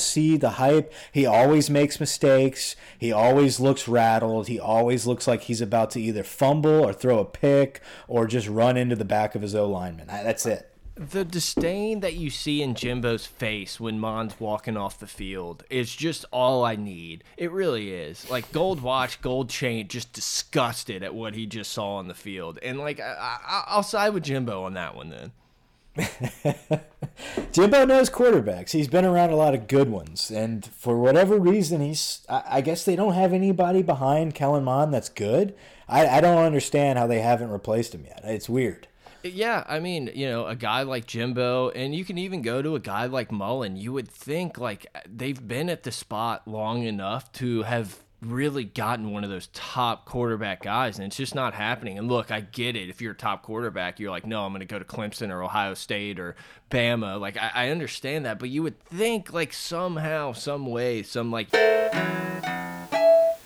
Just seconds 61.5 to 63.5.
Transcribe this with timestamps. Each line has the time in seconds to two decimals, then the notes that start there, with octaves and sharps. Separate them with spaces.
61.53 A3 A4 A#4 C5 F#5
61.92 F#2 E3 F#3
62.43 F2 F#5
62.92 D4 E5 G#5